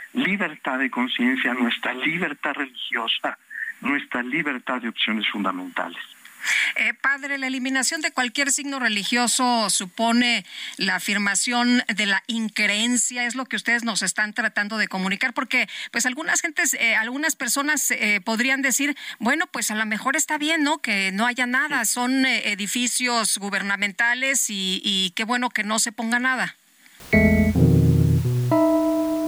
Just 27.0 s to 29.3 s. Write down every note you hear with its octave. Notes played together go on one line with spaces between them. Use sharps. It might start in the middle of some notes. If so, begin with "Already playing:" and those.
A1 E2 G#3 A3 B6 C#7
F2 B2 D#3
B2
D#4 E5 B5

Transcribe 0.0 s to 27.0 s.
libertad de conciencia, nuestra libertad religiosa, nuestra libertad de opciones fundamentales. Eh, padre, la eliminación de cualquier signo religioso supone la afirmación de la increencia, es lo que ustedes nos están tratando de comunicar, porque pues algunas gentes, eh, algunas personas eh, podrían decir, bueno, pues a lo mejor está bien, ¿no? Que no haya nada, son edificios gubernamentales y qué bueno que no se ponga nada.